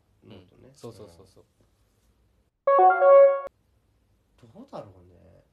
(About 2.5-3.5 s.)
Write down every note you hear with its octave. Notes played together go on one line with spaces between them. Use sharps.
C#5
F#4
F5
C#5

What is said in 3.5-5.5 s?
どうだろうね。